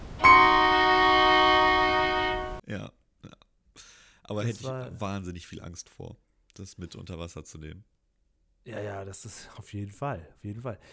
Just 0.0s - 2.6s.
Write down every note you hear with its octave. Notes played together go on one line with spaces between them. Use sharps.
D#4 F#4 C6 C#7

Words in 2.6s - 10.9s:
ja, ja. Aber Das hätte ich wahnsinnig viel Angst vor, das mit unter Wasser zu nehmen. Ja, ja, das ist auf jeden Fall, auf jeden Fall.